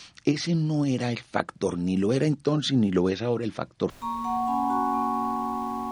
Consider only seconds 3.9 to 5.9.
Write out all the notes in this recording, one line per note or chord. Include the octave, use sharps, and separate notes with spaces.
A#3 A#5 C#6
A#3 F#5 A#5
C#4 G#5 B5
F#4 A#5 C#6
A#3